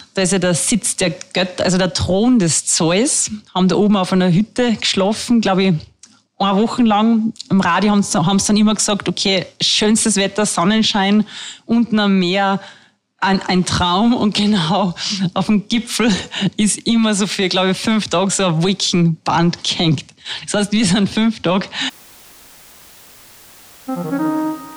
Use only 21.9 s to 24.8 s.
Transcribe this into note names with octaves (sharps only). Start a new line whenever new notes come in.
C4
F3
D#3
C#4
D#4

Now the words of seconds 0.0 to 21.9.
da ist ja der Sitz der Götter, also der Thron des Zeus, haben da oben auf einer Hütte geschlafen, glaube ich, eine Woche lang. Im Radio haben sie, haben sie dann immer gesagt, okay, schönstes Wetter, Sonnenschein, unten am Meer, ein, ein Traum und genau auf dem Gipfel ist immer so für, glaube ich, fünf Tage so ein Wolkenband gehängt. Das heißt, wir sind fünf Tage